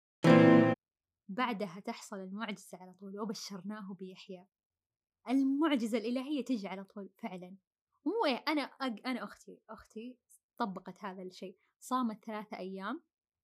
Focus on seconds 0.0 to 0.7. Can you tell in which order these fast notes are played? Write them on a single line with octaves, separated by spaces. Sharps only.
E3 C4 A#2